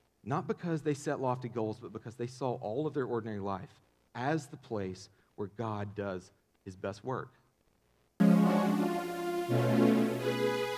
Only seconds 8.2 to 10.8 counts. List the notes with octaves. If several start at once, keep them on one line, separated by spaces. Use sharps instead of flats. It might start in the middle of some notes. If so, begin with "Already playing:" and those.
Already playing: F3 G#3 C#4
D4 F#4
F4
F4
B2 A3 C#4
G#4 B4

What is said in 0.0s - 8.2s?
not because they set lofty goals, but because they saw all of their ordinary life as the place where God does his best work